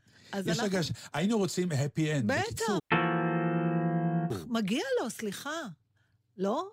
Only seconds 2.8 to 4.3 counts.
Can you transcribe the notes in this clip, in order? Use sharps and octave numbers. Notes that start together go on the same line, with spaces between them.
E3 F3 A#3 F#4 A4